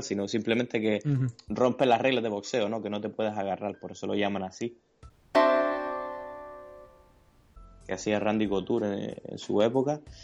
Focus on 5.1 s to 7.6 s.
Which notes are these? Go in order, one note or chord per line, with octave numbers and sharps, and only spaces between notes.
C4 D4 F#4 C5 E5 A5